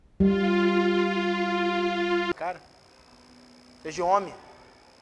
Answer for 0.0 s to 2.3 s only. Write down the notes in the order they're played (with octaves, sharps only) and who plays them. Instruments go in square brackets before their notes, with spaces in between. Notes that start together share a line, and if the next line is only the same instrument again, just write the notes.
[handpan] G3 [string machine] F4